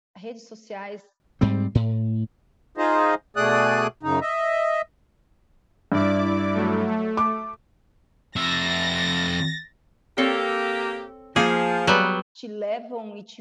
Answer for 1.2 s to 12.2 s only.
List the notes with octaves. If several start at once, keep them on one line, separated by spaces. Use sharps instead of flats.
G#2 G3 C4
A2
D#4 F4 G#4 C5 D#5
B2 A3 G#4 D5 D#6 F#6
F#2 C#3 D#4
D#5 E5
G2 E4 D5 D6
F#3 A3
A3
D6
F2 E5 A6 A#6
A#3 C4 G4 A4 C#5
F3 A#3 G#4 G#5
F#3 G3 B3